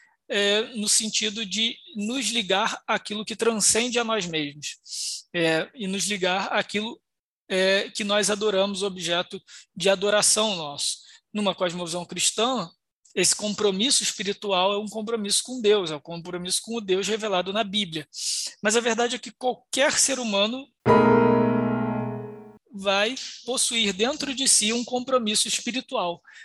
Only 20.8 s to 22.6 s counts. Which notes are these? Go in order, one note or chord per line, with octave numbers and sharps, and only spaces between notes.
B1 G#3 A3 A#4 D#5 B5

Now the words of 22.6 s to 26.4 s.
vai possuir dentro de si um compromisso espiritual,